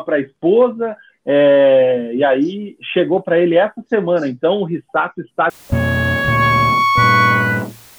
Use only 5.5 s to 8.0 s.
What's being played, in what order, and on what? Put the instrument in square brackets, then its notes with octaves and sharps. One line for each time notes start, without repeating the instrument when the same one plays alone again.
[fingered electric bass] F2 B2 A#3 [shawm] C#5
[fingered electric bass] D2 A#2 [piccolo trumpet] C#6
[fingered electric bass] G2 A#2 [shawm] B4